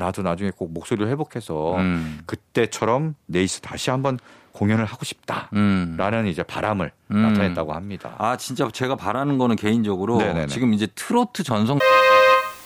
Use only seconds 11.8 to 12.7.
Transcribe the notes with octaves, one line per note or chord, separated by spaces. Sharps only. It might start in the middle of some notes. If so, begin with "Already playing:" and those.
Already playing: C5 D#5